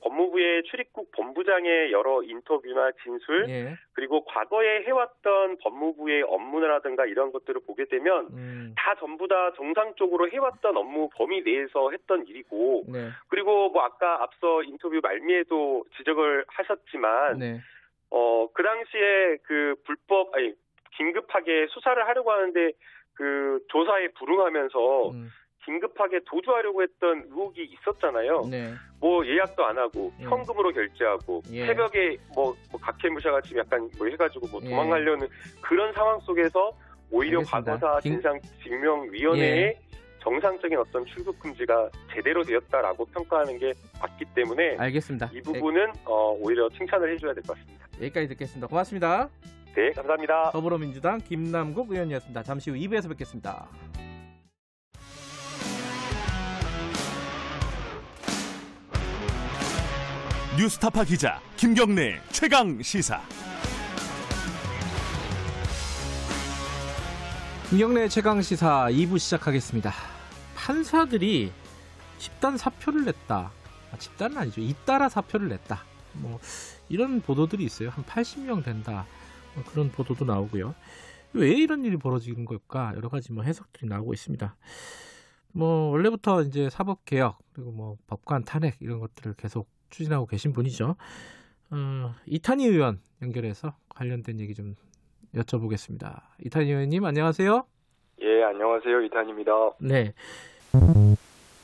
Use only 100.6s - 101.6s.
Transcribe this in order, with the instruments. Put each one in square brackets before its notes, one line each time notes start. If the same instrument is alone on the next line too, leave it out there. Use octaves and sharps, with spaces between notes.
[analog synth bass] C3
F2
E3
G#2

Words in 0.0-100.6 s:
법무부의 출입국 본부장의 여러 인터뷰나 진술 예. 그리고 과거에 해왔던 법무부의 업무라든가 이런 것들을 보게 되면 음. 다 전부 다 정상적으로 해왔던 업무 범위 내에서 했던 일이고 네. 그리고 뭐 아까 앞서 인터뷰 말미에도 지적을 하셨지만 네. 어그 당시에 그 불법 아니 긴급하게 수사를 하려고 하는데 그 조사에 불응하면서 음. 긴급하게 도주하려고 했던 의혹이 있었잖아요. 네. 뭐 예약도 안 하고 예. 현금으로 결제하고 예. 새벽에 뭐, 뭐 각해무샤 같이 약간 뭐 해가지고 뭐 예. 도망가려는 그런 상황 속에서 오히려 알겠습니다. 과거사 긴- 진상 증명위원회의 정상적인 어떤 출국 금지가 제대로 되었다라고 평가하는 게 맞기 때문에 알겠습니다. 이 부분은 어, 오히려 칭찬을 해줘야 될것 같습니다. 예, 여기까지 듣겠습니다. 고맙습니다. 네, 감사합니다. 더불어민주당 김남국 의원이었습니다. 잠시 후 2부에서 뵙겠습니다. 뉴스타파 기자 김경래 최강 시사. 김경래 최강 시사 2부 시작하겠습니다. 판사들이 집단 사표를 냈다. 아, 집단은 아니죠. 잇따라 사표를 냈다. 뭐 이런 보도들이 있어요. 한 80명 된다. 뭐 그런 보도도 나오고요. 왜 이런 일이 벌어지는 걸까? 여러 가지 뭐 해석들이 나오고 있습니다. 뭐 원래부터 이제 사법 개혁 그리고 뭐 법관 탄핵 이런 것들을 계속 추진하고 계신 분이죠. 어, 이탄희 의원 연결해서 관련된 얘기 좀 여쭤보겠습니다. 이탄희 의원님 안녕하세요. 예, 안녕하세요. 이탄입니다. 네.